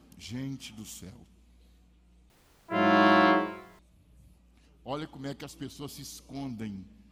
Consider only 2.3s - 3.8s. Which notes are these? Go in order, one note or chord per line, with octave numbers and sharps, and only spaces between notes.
G#2 F#3 G#3 E4 F4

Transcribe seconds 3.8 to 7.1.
Olha como é que as pessoas se escondem